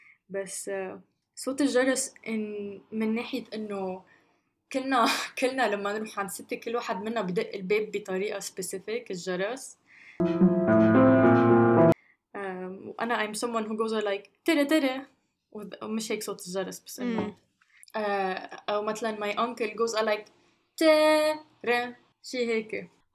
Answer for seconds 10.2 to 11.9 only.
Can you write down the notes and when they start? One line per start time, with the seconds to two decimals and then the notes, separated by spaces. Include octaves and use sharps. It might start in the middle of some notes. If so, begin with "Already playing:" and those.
Already playing: F3 E4
10.41 F3
10.67 A2
10.95 C4
11.23 A#2
11.49 A#2
11.77 E3